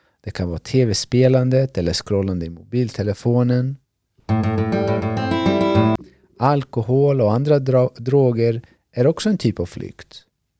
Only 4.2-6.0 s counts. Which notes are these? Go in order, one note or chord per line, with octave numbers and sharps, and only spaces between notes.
A2
A2
A2
G3
A2
A2
C4
E4
G3
E4
A2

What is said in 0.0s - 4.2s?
Det kan vara tv-spelandet eller scrollande i mobiltelefonen.